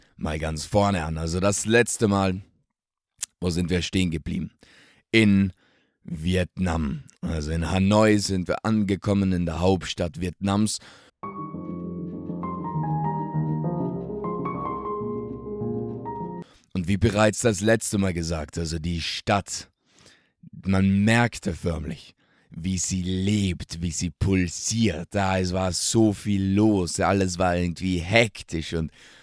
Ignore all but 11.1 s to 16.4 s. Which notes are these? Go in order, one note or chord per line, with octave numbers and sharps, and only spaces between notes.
G3 C#6
D#3
F2
F2
G3
D#3
F2
F2
G3 C6
D#3
A#5
D#2
G#5
D#2
G3 A#5
D#3
D#2
D#2
F3
C3
C2
G#3
F3 C6
C3
C#6
C2
G#3 C6
G#3 C6
A#2
C2
C2
G#3
A#2
C2
C2
G#3 A#5
F3